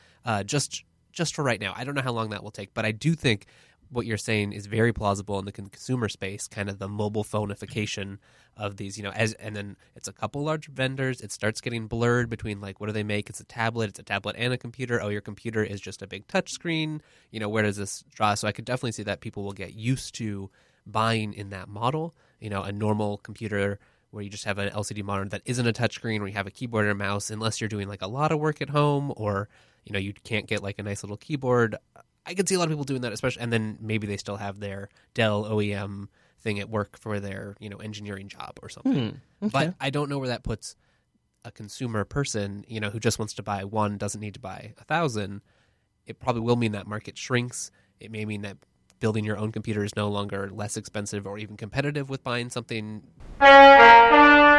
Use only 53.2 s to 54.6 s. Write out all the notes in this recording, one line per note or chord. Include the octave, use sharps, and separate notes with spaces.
C#4
A#3
D4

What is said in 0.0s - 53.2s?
Uh, just just for right now, I don't know how long that will take, but I do think what you're saying is very plausible in the consumer space, kind of the mobile phoneification of these, you know, as and then it's a couple large vendors. It starts getting blurred between like what do they make? It's a tablet, it's a tablet and a computer. Oh, your computer is just a big touch screen. You know, where does this draw? So I could definitely see that people will get used to buying in that model. You know, a normal computer where you just have an LCD monitor that isn't a touchscreen, where you have a keyboard and a mouse, unless you're doing like a lot of work at home or you know you can't get like a nice little keyboard. I could see a lot of people doing that, especially, and then maybe they still have their Dell OEM thing at work for their you know engineering job or something. Hmm, okay. But I don't know where that puts a consumer person, you know, who just wants to buy one, doesn't need to buy a thousand. It probably will mean that market shrinks. It may mean that building your own computer is no longer less expensive or even competitive with buying something